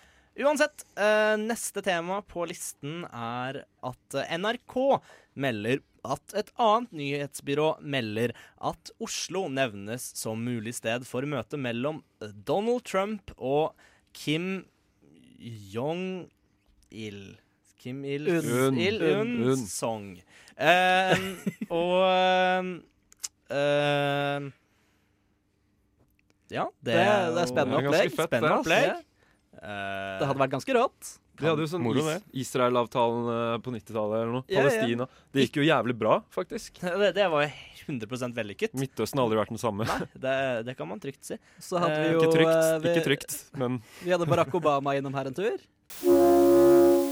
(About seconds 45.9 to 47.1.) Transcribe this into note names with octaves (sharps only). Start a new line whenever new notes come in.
C#4 F4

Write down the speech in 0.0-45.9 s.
Uansett, eh, neste tema på listen er at NRK melder at et annet nyhetsbyrå melder at Oslo nevnes som mulig sted for møte mellom Donald Trump og Kim Jong-il. Kim Un. Il-un Un. Song. Eh, og eh, Ja, det, Det er- det er spennende opplegg. fett, Spennende opplegg. Ja. Eh, Det hadde vært ganske rått. De hadde jo sånn is Israel-avtalen eh, på 90-tallet eller noe. Ja, ja. Palestina. Det gikk jo jævlig bra, faktisk. det, det var jo 100 vellykket. Midtøsten har aldri vært den samme. Nei, det, det kan man trygt si. Så hadde Eh, vi jo Ikke trygt, eh, vi, ikke trygt, men Vi hadde Barack Obama innom her en tur.